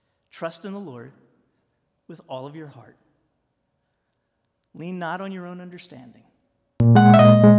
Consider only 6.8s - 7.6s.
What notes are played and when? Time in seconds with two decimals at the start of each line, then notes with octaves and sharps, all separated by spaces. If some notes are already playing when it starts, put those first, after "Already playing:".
Already playing: A#2
6.95 G#3 F#5
7.14 E5
7.19 A#2 D#5
7.43 G#3